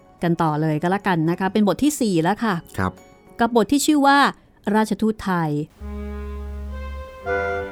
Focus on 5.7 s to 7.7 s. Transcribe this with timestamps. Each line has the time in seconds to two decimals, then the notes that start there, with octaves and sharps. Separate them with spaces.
5.81 C#2 G#3
6.71 C5
7.26 E2 G3 D4 G4 B4 F5